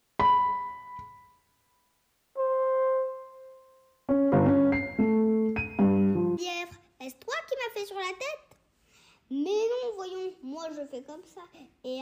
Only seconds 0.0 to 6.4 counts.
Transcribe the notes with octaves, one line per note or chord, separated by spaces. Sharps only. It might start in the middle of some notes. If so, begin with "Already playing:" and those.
B5
C5
C#4
G1
C#4
C7
A3
D#7
G2
F3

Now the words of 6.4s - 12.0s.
lièvre, est-ce toi qui m'as fait sur la tête? Mais non, voyons, moi je fais comme ça. Et